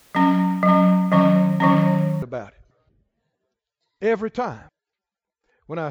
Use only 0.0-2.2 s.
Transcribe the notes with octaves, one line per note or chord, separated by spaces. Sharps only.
F#3 C#4
F#3
C#4
D#3 F#3 C#4
D#3 F#3 C#4